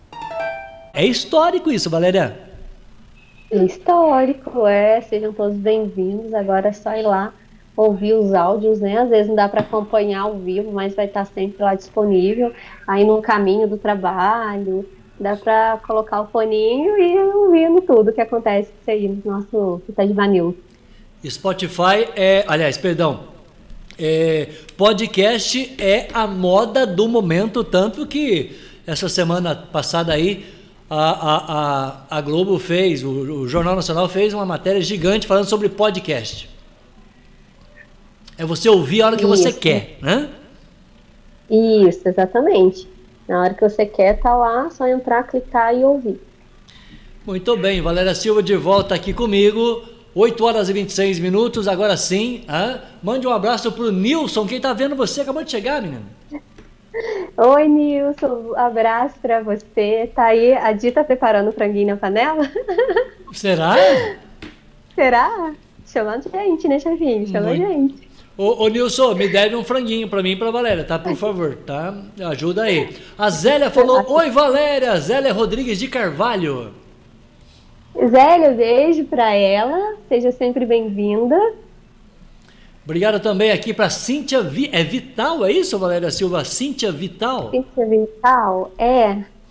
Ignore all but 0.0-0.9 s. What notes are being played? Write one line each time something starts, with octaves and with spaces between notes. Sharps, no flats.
A#5
A5
E5
G5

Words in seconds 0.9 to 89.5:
É histórico isso, Valéria. Histórico, é. Sejam todos bem-vindos. Agora é só ir lá ouvir os áudios, né? Às vezes não dá para acompanhar ao vivo, mas vai estar sempre lá disponível. Aí no caminho do trabalho, dá para colocar o foninho e ouvindo tudo que acontece aí no nosso Itajiba News. Spotify é, aliás, perdão, é, podcast é a moda do momento, tanto que essa semana passada aí a, a, a, a Globo fez, o, o, Jornal Nacional fez uma matéria gigante falando sobre podcast. É você ouvir a hora que Isso. você quer, né? Isso, exatamente. Na hora que você quer, tá lá, só entrar, clicar e ouvir. Muito bem, Valéria Silva de volta aqui comigo. 8 horas e 26 minutos, agora sim. Ah, mande um abraço pro Nilson, quem tá vendo você acabou de chegar, menino. Oi, Nilson, abraço para você. Tá aí, a Di tá preparando o franguinho na panela? Será? Será? Chamando gente, né, chefinho? Chama Muito... gente. Ô, ô, Nilson, me deve um franguinho para mim e pra Valéria, tá? Por favor, tá? Ajuda aí. A Zélia falou: Oi, Valéria! Zélia Rodrigues de Carvalho. Zélia, beijo para ela. Seja sempre bem-vinda. Obrigado também aqui para Cíntia Vi... É Vital, é isso, Valéria Silva? Cíntia Vital? Cíntia Vital, é.